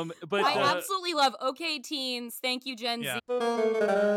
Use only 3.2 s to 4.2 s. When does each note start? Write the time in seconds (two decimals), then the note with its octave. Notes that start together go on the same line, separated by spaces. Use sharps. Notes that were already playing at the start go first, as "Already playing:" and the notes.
3.30 B3
3.40 A#3
3.57 A3
3.74 A3
3.81 G#3
3.88 G3
3.95 G#3